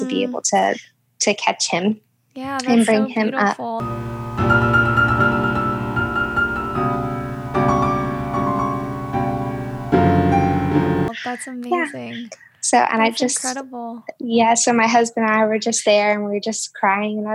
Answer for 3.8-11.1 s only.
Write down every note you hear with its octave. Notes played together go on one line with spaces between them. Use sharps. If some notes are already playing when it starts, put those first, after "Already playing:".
Already playing: C2 A#2 G3 D#6
C2 A#2 G3 E6
F6
E6
F6
E6
F6
E6
C2 A#2 G3 F6
E6
F6
E6
C2 A#2 G3 F6
F6
F6
E6
C#2 B2 G3 D#6
C#2 B2 G3 D6
C#6
D6
C#2 B2 G3 C#6
C6
C#6
C#2 B2 G3 G5
F#1 F#2 D3 F3 F5
G5
F#1 F#2 D3 F3